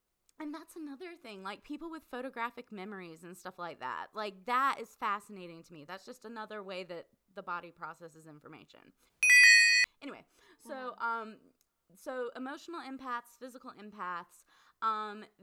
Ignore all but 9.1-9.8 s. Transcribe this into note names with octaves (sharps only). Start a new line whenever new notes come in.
D#7
B6
D#7
A#6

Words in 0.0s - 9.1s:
And that's another thing, like people with photographic memories and stuff like that. Like that is fascinating to me. That's just another way that the body processes information.